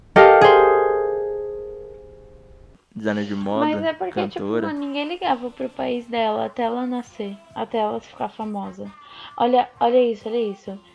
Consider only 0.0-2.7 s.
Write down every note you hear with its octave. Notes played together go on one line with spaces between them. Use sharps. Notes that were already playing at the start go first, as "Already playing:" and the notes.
G4 A4 A#4 D#5 F5
G#4 C5